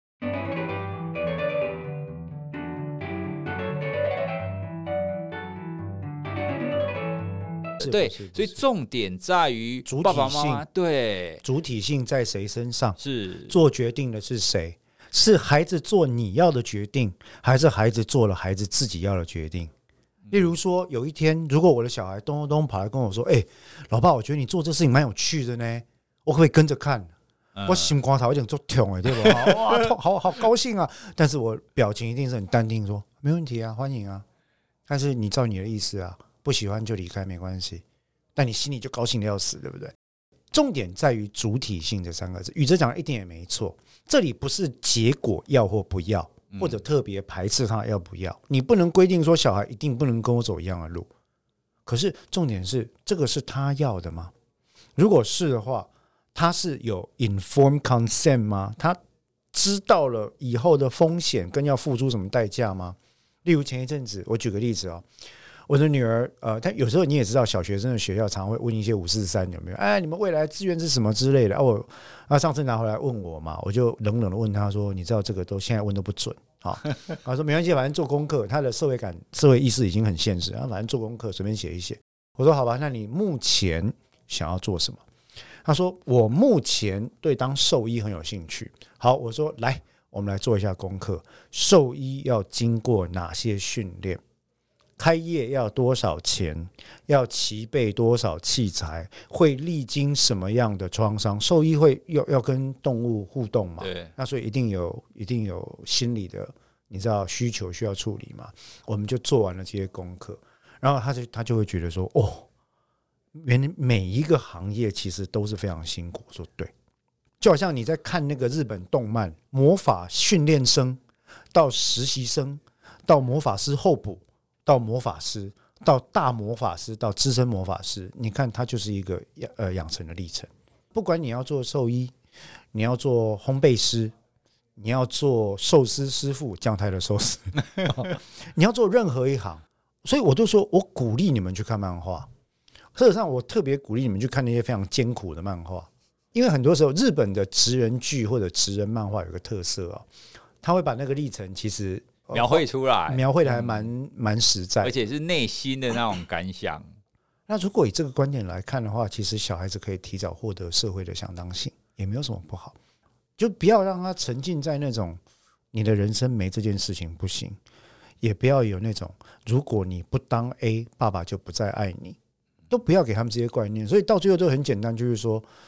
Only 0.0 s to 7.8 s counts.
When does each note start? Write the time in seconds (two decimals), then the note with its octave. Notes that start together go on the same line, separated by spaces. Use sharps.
0.22 G2 B3 D4
0.33 C#4 E4
0.45 E3 C#4
0.52 C#5
0.56 G4 B4
0.68 G2 G4 B4
0.91 E3
1.15 E2 B4 D5
1.27 A4 C#5
1.38 D3 B4 D5
1.49 B4 D5
1.61 E2 G4 B4
1.84 D3
2.07 E2
2.31 D3
2.54 E2 D4 F#4
2.76 D3
3.01 F#2 E4 G4
3.24 D3
3.46 F#2 F#4 A4
3.59 A4 C#5
3.70 D3
3.81 A4 C#5
3.93 G2 B4 D5
4.04 C#5 E5
4.11 F#5
4.16 E3 C#5 E5
4.28 E5 G5
4.39 G2
4.62 E3
4.86 F#2 D5 F#5
5.08 E3
5.32 F#2 F#4 A4
5.56 E3
5.79 G2
6.02 D3
6.25 G2 E4 G4
6.36 D4 F#4
6.48 D3 C#4 E4
6.60 B3 D4
6.72 G2 D5
6.80 C#5
6.88 B4
6.94 E3 A4 C#5
7.18 G2
7.41 E3
7.64 E5